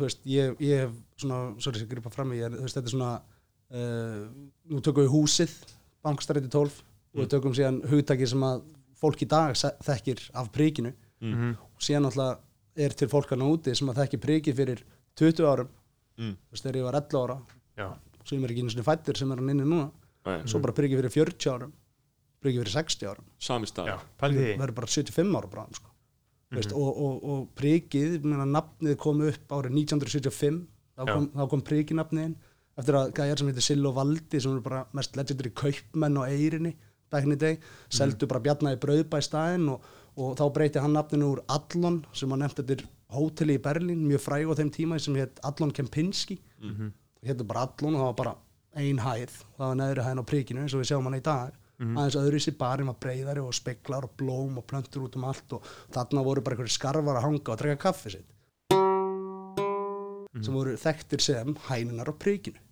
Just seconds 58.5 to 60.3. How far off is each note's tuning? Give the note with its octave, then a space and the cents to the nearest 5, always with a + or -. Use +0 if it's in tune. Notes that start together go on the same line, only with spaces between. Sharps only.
G3 -45
G3 +40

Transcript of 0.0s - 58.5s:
þú veist, ég, ég hef svona, sorry, ég gripa fram í, ég, þú veist, þetta er svona uh, nú tökum við húsið bankstræti 12 og við tökum síðan hugtaki sem að fólk í dag þekkir af príkinu og síðan alltaf er til fólk hann úti sem að þekki príkið fyrir 20 árum. Mm. þú veist, þegar ég var 11 ára. Já, sem er ekki einu sinni fættir sem er hann inni núna. Nei, svo bara príkið fyrir 40 árum. Príkið fyrir 60 árum. Verður bara 75 ára bráðum sko. mm -hmm. og, og, og meina, nafnið kom upp árið 1975 þá kom, þá kom prikinafniðin eftir að gæjar sem heitir Sill og Valdi sem eru bara mest legendary kaupmenn á eirinni back in the day, seldu bara bjarnaði brauðbæ í staðinn og, og þá breyti hann nafninu úr Allon sem hann nefnt eftir hóteli í Berlín, mjög fræg á þeim tíma sem hétt Allon Kempinski. Mm -hmm. hétt bara Allon og það var bara ein hæð, það var neðri hæðin á prikinu eins og við sjáum hann í dag. Aðeins öðru sér barinn var breyðari og speklar og blóm og plöntur út um allt og þarna voru bara einhverju skarfar að hanga og drekka kaffi sitt